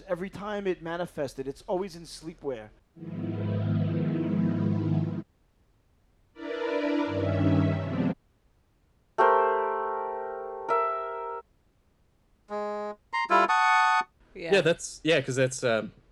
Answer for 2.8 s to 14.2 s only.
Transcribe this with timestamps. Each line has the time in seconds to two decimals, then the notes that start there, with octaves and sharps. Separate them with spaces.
2.93 G#2 D#3 F3 G#3 B3 E4
6.33 D4 E4 A#4 B4 D5
7.05 G2 D#3 C#4 E5
7.80 C3 F3 G#3 B3 C4 D4
9.18 A3 G4 A#4 C5
10.69 A#4 E5
12.50 G#3
13.13 A#5 C6
13.30 G3 E4 F4 A4
13.49 F#5 A5 C#6 D#6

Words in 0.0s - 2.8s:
Every time it manifested, it's always in sleepwear.